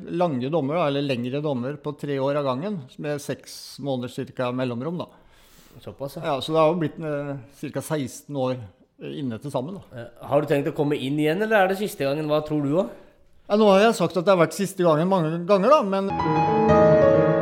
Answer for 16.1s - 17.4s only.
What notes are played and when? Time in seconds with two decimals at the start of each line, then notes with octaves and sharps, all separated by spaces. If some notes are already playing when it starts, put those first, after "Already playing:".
Already playing: E2 G#5
16.19 B5
16.25 D#3
16.36 G#5
16.47 A3
16.69 E2 D#5
16.91 E2
17.02 C#5
17.13 D#3